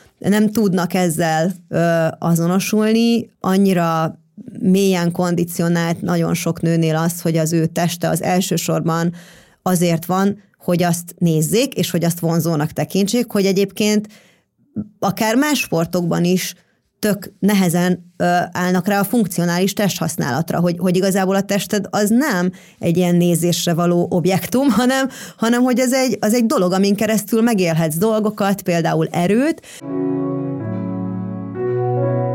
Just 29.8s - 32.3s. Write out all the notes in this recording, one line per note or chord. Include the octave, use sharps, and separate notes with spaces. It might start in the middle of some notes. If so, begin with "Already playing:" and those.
Already playing: C#3 E3 C#4 E4
F#4
A2 F#3 A3 C#4 E4
B2 B3 F#4
C#4
E4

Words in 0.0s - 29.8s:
nem tudnak ezzel ö, azonosulni, annyira mélyen kondicionált nagyon sok nőnél az, hogy az ő teste az elsősorban azért van, hogy azt nézzék, és hogy azt vonzónak tekintsék, hogy egyébként akár más sportokban is tök nehezen ö, állnak rá a funkcionális testhasználatra, hogy, hogy igazából a tested az nem egy ilyen nézésre való objektum, hanem, hanem hogy ez egy, az egy dolog, amin keresztül megélhetsz dolgokat, például erőt,